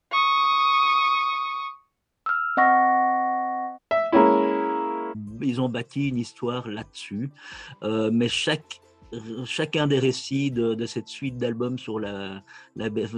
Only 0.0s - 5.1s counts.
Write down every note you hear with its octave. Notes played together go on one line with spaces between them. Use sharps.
C#6 D#6
E6 F6
C4 D#5 F#5 C#6 A#6
E5
G#3 A#3 C#4 E4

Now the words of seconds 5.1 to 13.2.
ils ont bâti une histoire là-dessus. Euh, mais chaque chacun des récits de, de cette suite d'albums sur la, la,